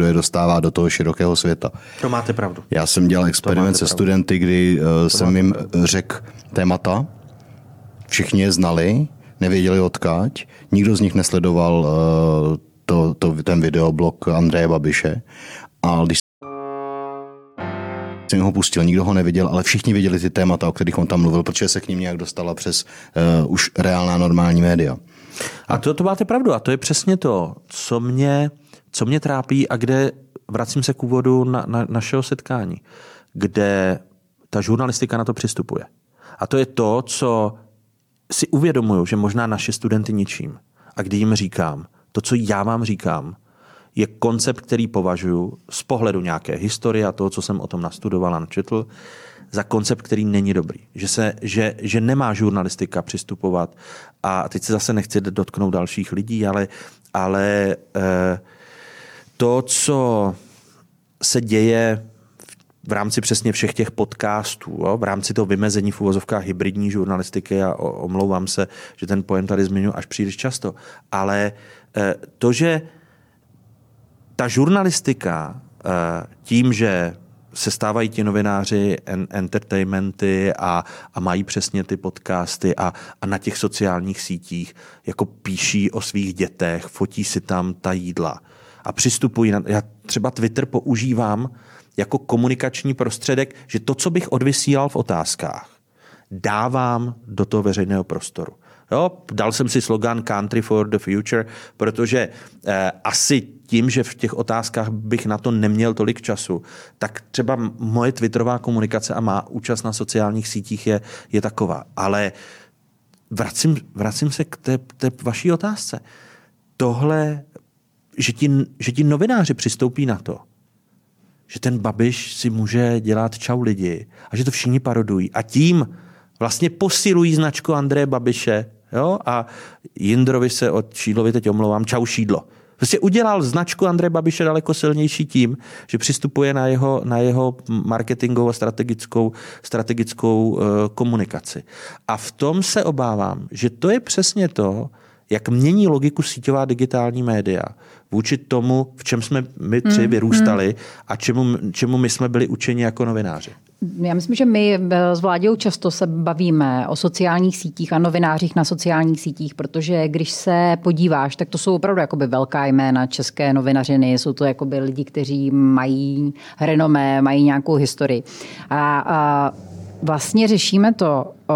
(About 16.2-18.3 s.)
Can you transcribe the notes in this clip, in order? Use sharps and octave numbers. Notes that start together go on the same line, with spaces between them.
C#3 D6
G2 C3 F3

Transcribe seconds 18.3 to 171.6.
jsem ho pustil, nikdo ho neviděl, ale všichni viděli ty témata, o kterých on tam mluvil, protože se k ním nějak dostala přes uh, už reálná normální média. A to, to máte pravdu. A to je přesně to, co mě, co mě trápí a kde vracím se k úvodu na, na, našeho setkání, kde ta žurnalistika na to přistupuje. A to je to, co si uvědomuju, že možná naše studenty ničím. A kdy jim říkám, to, co já vám říkám, je koncept, který považuji z pohledu nějaké historie a toho, co jsem o tom nastudoval a načetl, za koncept, který není dobrý. Že, se, že, že nemá žurnalistika přistupovat a teď se zase nechci dotknout dalších lidí, ale, ale eh, to, co se děje v rámci přesně všech těch podcastů, jo, v rámci toho vymezení v uvozovkách hybridní žurnalistiky a omlouvám se, že ten pojem tady zmiňuji až příliš často, ale eh, to, že ta žurnalistika eh, tím, že se stávají ti novináři entertainmenty a, a mají přesně ty podcasty a, a na těch sociálních sítích jako píší o svých dětech, fotí si tam ta jídla a přistupují na, já třeba Twitter používám jako komunikační prostředek, že to, co bych odvysílal v otázkách, dávám do toho veřejného prostoru. Jo, dal jsem si slogan Country for the Future, protože eh, asi tím, že v těch otázkách bych na to neměl tolik času, tak třeba moje twitterová komunikace a má účast na sociálních sítích je, je taková. Ale vracím, vracím se k té, té vaší otázce. tohle, že ti, že ti novináři přistoupí na to, že ten Babiš si může dělat čau lidi a že to všichni parodují. A tím vlastně posilují značku Andreje Babiše jo? a Jindrovi se od Šídlovi teď omlouvám, čau Šídlo. Prostě udělal značku Andreje Babiše daleko silnější tím, že přistupuje na jeho, na jeho marketingovou a strategickou, strategickou uh, komunikaci. A v tom se obávám, že to je přesně to, jak mění logiku síťová digitální média vůči tomu, v čem jsme my tři hmm, vyrůstali hmm. a čemu, čemu my jsme byli učeni jako novináři. Já myslím, že my eh, s vládou často se bavíme o sociálních sítích a novinářích na sociálních sítích, protože když se podíváš, tak to jsou opravdu jakoby velká jména české novinařiny, jsou to jakoby lidi, kteří mají renomé, mají nějakou historii. A, a vlastně řešíme to,